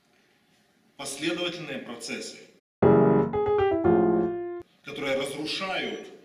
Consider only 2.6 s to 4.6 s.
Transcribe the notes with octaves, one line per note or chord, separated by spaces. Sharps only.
F#1 F#2 C#3 E3 G3 G#4
G#4
G#4
G4
E4
A1 A2 F3 G#3 F4